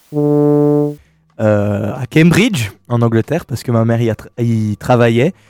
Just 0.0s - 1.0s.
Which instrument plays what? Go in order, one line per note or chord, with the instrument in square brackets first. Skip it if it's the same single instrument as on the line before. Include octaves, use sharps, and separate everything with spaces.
[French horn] D3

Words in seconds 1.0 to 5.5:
euh, à Cambridge, en Angleterre, parce que ma mère y, a tra- y travaillait.